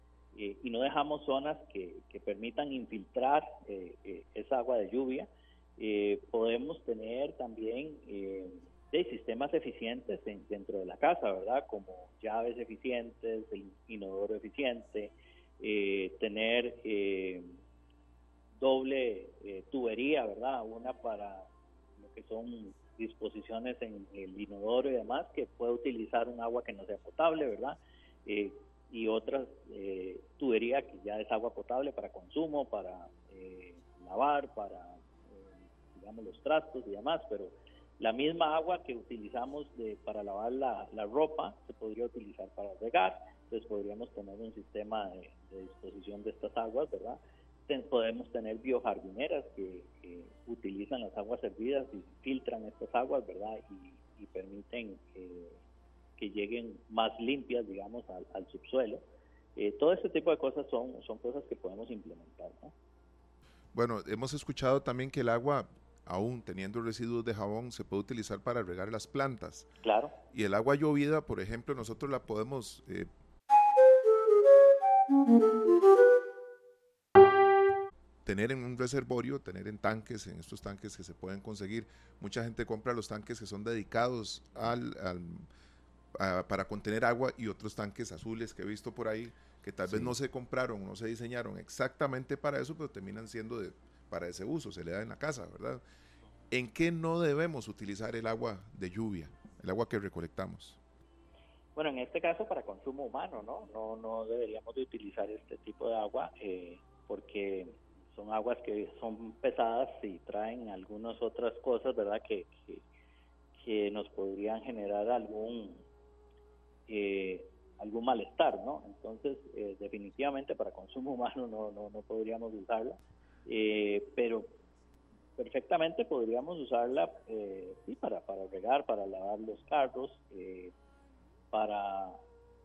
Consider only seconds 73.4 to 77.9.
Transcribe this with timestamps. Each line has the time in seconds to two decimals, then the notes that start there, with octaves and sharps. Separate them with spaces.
73.50 G#5
73.77 C5
74.04 A4
74.28 G#4
74.44 C#5
74.81 G5
75.09 C#4
75.26 A#3
75.40 A4
75.67 F4
75.81 G4
75.97 B4
77.15 G4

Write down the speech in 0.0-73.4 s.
eh, y no dejamos zonas que, permitan infiltrar eh, eh, esa agua de lluvia. podemos tener también de sistemas eficientes dentro de la casa, ¿verdad? Como llaves eficientes, inodoro eficiente, tener doble tubería, ¿verdad? Una para lo que son disposiciones en el inodoro y demás que puede utilizar un agua que no sea potable, ¿verdad? Eh, y otras eh, tubería que ya es agua potable para consumo, para eh, lavar, para, eh, digamos, los trastos y demás, pero la misma agua que utilizamos de, para lavar la, la, ropa se podría utilizar para regar, entonces podríamos tener un sistema de, de disposición de estas aguas, ¿verdad? podemos tener biojardineras que, utilizan las aguas hervidas y filtran estas aguas, ¿verdad? Y, permiten que lleguen más limpias, digamos, al, subsuelo. Eh, todo este tipo de cosas son, son cosas que podemos implementar, ¿no? Bueno, hemos escuchado también que el agua, aún teniendo residuos de jabón, se puede utilizar para regar las plantas. Claro. Y el agua llovida, por ejemplo, nosotros la podemos eh,